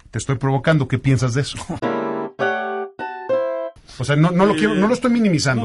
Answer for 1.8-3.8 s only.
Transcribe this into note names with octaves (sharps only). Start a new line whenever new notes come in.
D3 G3 G#3 A#3 C#4 E4
A3 G4 C#5 D5 F#5
F#4 A5
E4 C5